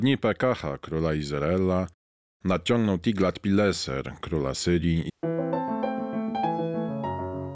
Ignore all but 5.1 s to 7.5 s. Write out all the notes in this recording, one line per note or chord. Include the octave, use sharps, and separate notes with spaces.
E3
C4
C4 A5
A3
C4 G5
A3
A3
A3
G5
E3 G#5
E3
A3
C#3
F#2 A#5
F#2
C#3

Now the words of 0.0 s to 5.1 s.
dni Pekacha, króla Izraela, nadciągnął Tiglat-Pileser, króla Syrii